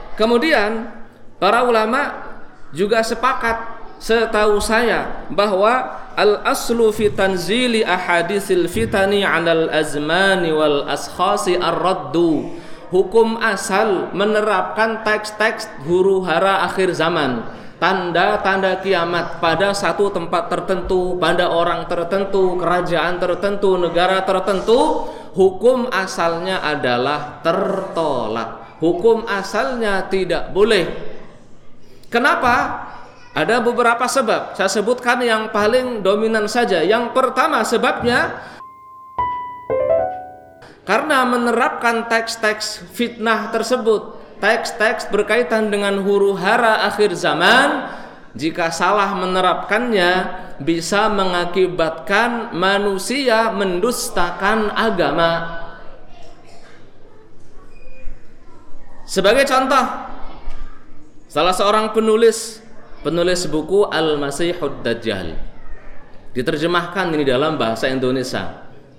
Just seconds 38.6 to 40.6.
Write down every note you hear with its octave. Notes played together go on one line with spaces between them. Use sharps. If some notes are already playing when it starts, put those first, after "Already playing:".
Already playing: C6
B5
C5
D5
E5
F#5